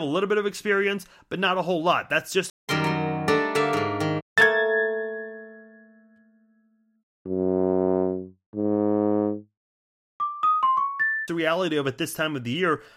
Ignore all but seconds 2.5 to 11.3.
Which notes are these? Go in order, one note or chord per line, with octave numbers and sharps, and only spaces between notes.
F#2 D#3 G3 A#4 C6
F#3 C6
G3 A3 D4 A4 D5 A#5
D3 A#3 E5 F5 A5
G#2 A#3
D#3
A3 A#3 A4 G#6 A6
F#2
G#2
D6
D#6
C6
C#6
A6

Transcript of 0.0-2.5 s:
a little bit of experience, but not a whole lot. That's just